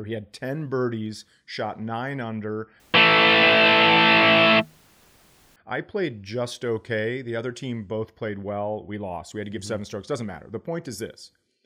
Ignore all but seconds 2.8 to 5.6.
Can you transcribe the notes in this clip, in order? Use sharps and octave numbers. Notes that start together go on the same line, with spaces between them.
E3 A3